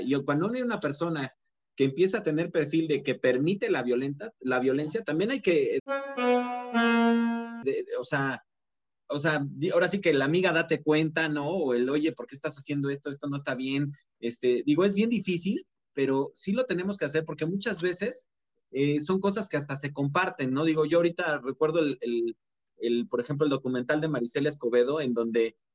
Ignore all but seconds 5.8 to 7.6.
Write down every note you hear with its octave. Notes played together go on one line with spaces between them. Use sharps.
C#4
B3
A#3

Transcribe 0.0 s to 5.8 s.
Y cuando hay una persona que empieza a tener perfil de que permite la violenta, la violencia, también hay que,